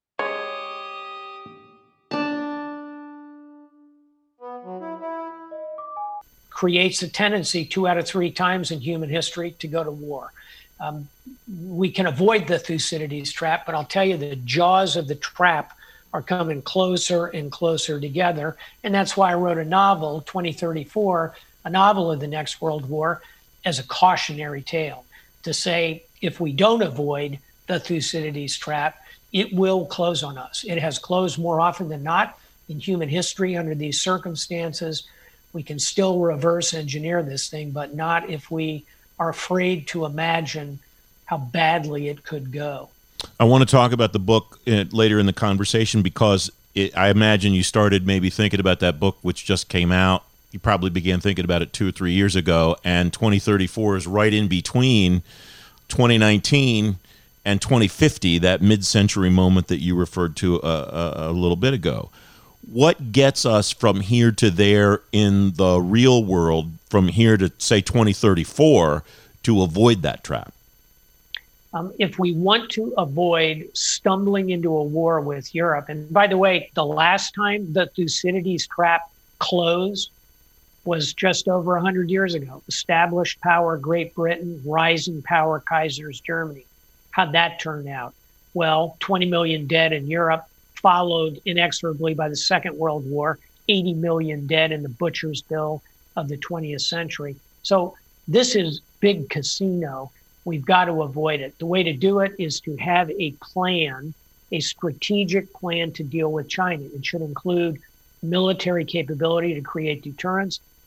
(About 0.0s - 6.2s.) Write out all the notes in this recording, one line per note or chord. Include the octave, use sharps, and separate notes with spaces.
G#3 G4 C#5 D#6
D4 A5
B3
F#3
E4
E4
D#5
D6
G#5